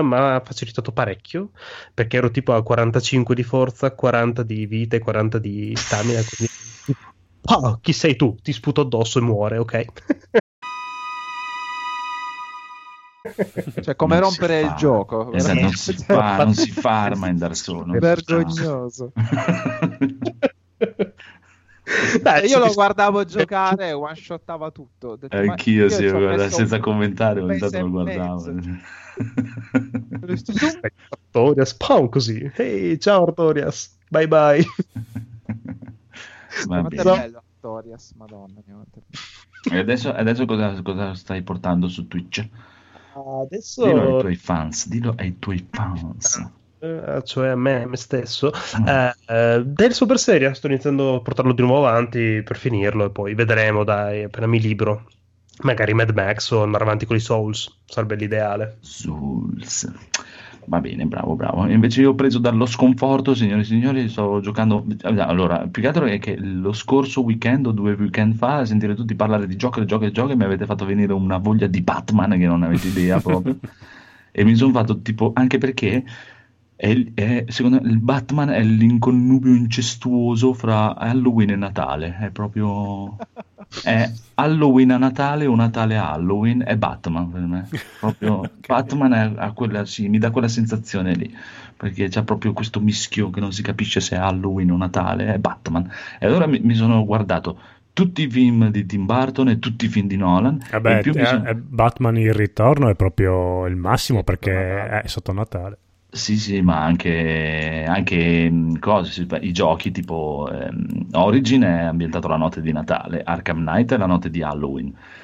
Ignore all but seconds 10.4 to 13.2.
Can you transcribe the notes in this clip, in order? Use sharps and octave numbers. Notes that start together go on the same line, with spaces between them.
B5 D#6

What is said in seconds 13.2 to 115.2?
Cioè, come Non rompere il gioco. Esatto, non si, fa, non si farma in Dark Souls. fa. Vergognoso. Dai, io lo guardavo giocare e one shottava tutto. Detto, ma Anch'io, io sì, guarda, senza commentare, ogni tanto lo guardavo. Artorias, spawn così. Ehi, ciao Artorias, bye bye. È bene. bello Artorias, madonna mia. E adesso, adesso cosa, cosa stai portando su Twitch? Adesso Dillo ai tuoi fans, dillo ai tuoi fans. eh, cioè a me, a me stesso. Eh, eh, del super seria sto iniziando a portarlo di nuovo avanti per finirlo e poi vedremo, dai, appena mi libro. Magari Mad Max o andare avanti con i Souls, sarebbe l'ideale. Souls. Va bene, bravo, bravo. Invece io ho preso dallo sconforto, signori e signori, sto giocando... Allora, più che altro è che lo scorso weekend o due weekend fa, a sentire tutti parlare di giochi, giochi, giochi, mi avete fatto venire una voglia di Batman che non avete idea proprio. e mi sono fatto tipo, anche perché è, è- secondo me il Batman è l'inconnubio incestuoso fra Halloween e Natale. È proprio... È Halloween a Natale o Natale a Halloween è Batman per me. Proprio Batman è, ha quella, sì, mi dà quella sensazione lì. Perché c'è proprio questo mischio che non si capisce se è Halloween o Natale, è Batman. E allora mi, mi sono guardato tutti i film di Tim Burton e tutti i film di Nolan. e Vabbè, eh, sono- eh, Batman il ritorno è proprio il massimo perché è sotto Natale. Sì, sì, ma anche, anche mh, cose, i giochi tipo ehm, Origin è ambientato la notte di Natale, Arkham Knight è la notte di Halloween.